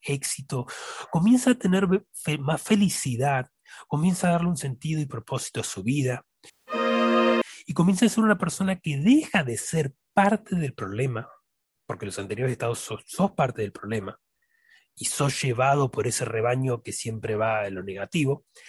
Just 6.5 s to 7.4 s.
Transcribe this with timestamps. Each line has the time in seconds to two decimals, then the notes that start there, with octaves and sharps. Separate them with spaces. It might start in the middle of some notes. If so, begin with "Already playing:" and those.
6.70 A#3 F4 C5 D#5